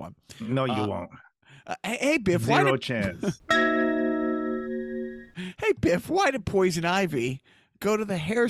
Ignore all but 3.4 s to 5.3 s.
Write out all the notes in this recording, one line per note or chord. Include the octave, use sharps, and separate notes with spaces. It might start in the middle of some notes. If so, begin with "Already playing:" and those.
A#3 D#4 F#4 C5 E5 G#6 A#6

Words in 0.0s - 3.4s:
one. No, you Uh, won't. Uh, hey, Biff, why Zero did, chance.